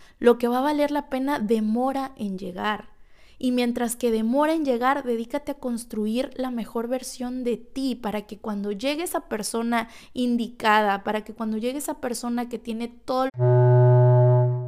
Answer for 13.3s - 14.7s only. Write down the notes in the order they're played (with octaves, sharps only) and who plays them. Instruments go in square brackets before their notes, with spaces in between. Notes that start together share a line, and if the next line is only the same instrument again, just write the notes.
[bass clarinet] B2